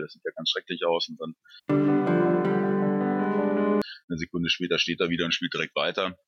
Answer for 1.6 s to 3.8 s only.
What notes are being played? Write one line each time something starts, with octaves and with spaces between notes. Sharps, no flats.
D3 G3
B3
D3 F3
D3
D3 G3
D3
D3
B3
G#3
D4
G#3